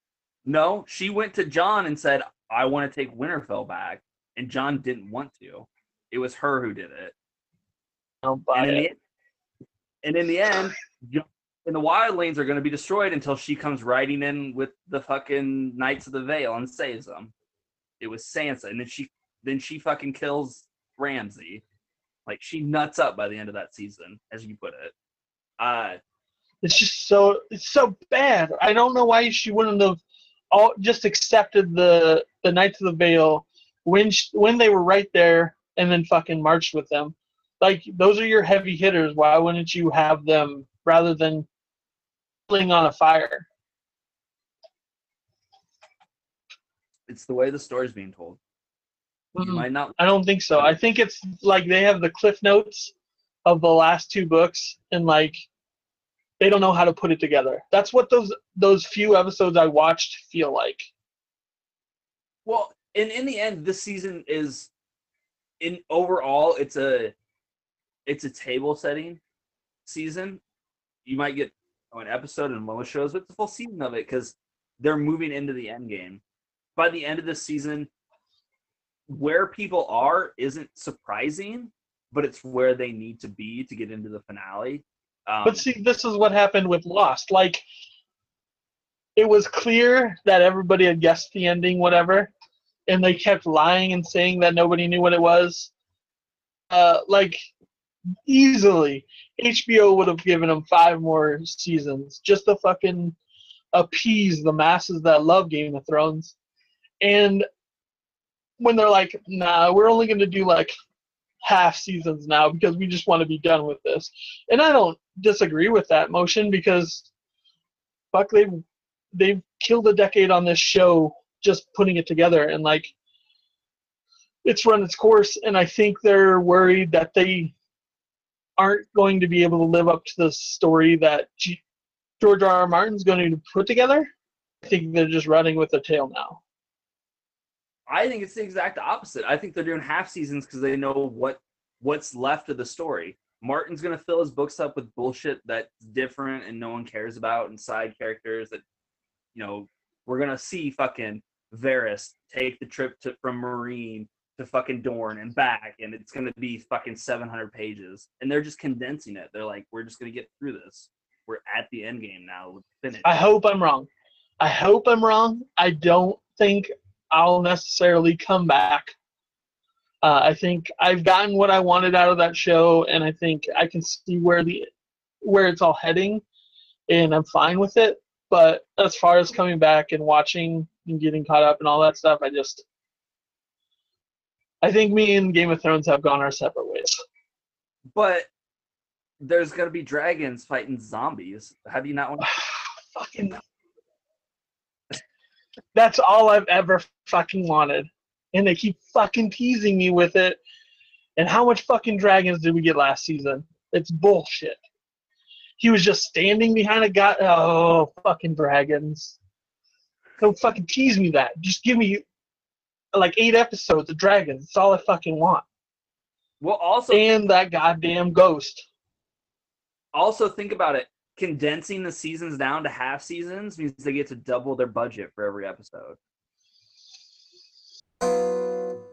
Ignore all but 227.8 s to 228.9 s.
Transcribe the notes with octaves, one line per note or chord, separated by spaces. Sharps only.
F#3 B3 E4 F4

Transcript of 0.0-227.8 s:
No, she went to Jon and said, I want to take Winterfell back. And Jon didn't want to. It was her who did it. Don't buy And in, it. the, and in the end, and the wildlings are going to be destroyed until she comes riding in with the fucking Knights of the Vale and saves them. It was Sansa, and then she then she fucking kills Ramsay. Like she nuts up by the end of that season, as you put it. Uh, It's just so it's so bad. I don't know why she wouldn't have all just accepted the the Knights of the Vale when sh when they were right there and then fucking marched with them. Like those are your heavy hitters. Why wouldn't you have them rather than putting on a fire? it's the way the story's being told. You Mm-mm. might not. I don't think so. I think it's like they have the cliff notes of the last two books and like they don't know how to put it together. That's what those those few episodes I watched feel like. Well, and in the end, this season is in overall, it's a it's a table setting season. You might get an episode in most shows, but it's full season of it because they're moving into the end game. By the end of the season, where people are isn't surprising, but it's where they need to be to get into the finale. Um, But see, this is what happened with Lost. Like, it was clear that everybody had guessed the ending, whatever, and they kept lying and saying that nobody knew what it was. Uh, like, easily, HBO would have given them five more seasons just to fucking appease the masses that love Game of Thrones. And when they're like, nah, we're only going to do like half seasons now because we just want to be done with this. And I don't disagree with that motion because fuck they've they've killed a decade on this show just putting it together and like it's run its course and I think they're worried that they aren't going to be able to live up to the story that G- George R. R. Martin's going to put together. I think they're just running with their tail now. I think it's the exact opposite. I think they're doing half seasons because they know what what's left of the story. Martin's gonna fill his books up with bullshit that's different and no one cares about, and side characters that, you know, we're gonna see fucking Varys take the trip to from Meereen to fucking Dorne and back, and it's gonna be fucking seven hundred pages, and they're just condensing it. They're like, we're just gonna get through this. We're at the end game now. Finish. I hope I'm wrong. I hope I'm wrong. I don't think I'll necessarily come back. Uh, I think I've gotten what I wanted out of that show, and I think I can see where the where it's all heading, and I'm fine with it. But as far as coming back and watching and getting caught up and all that stuff, I just I think me and Game of Thrones have gone our separate ways. But there's gonna be dragons fighting zombies. Have you not want fucking that's all I've ever fucking wanted. And they keep fucking teasing me with it. And how much fucking dragons did we get last season? It's bullshit. He was just standing behind a guy. Oh, fucking dragons. Don't fucking tease me that. Just give me like eight episodes of dragons. That's all I fucking want. Well, also And that goddamn ghost. also think about it. Condensing the seasons down to half seasons means they get to double their budget for every episode.